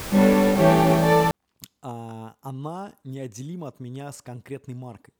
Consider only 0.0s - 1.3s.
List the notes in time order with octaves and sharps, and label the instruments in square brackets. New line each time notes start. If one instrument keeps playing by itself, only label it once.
[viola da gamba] G3 [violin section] B3 D4 A4 C#5
[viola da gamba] E3 [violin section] A3 C#4 G4 C#5 G5
[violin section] A4 D5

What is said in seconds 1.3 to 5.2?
она неотделима от меня с конкретной маркой.